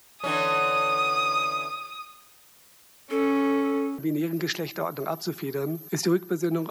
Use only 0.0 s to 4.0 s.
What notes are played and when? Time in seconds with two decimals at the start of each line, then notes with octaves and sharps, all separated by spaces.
0.24 D3 E3 C#4 D#6
3.11 C#4 A4